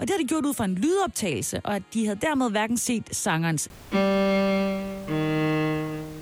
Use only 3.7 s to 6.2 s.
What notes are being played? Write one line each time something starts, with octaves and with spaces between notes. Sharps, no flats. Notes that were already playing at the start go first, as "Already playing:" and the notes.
G3
D#3